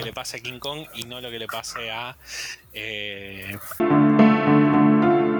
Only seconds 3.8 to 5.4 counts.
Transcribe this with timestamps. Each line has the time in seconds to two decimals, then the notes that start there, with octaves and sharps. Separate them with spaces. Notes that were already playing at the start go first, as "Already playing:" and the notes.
Already playing: D3 A3 F4
3.90 D3
4.19 A3
4.47 D3
4.74 D3
5.02 F4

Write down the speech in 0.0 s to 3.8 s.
le pase a King Kong y no lo que le pase a eh,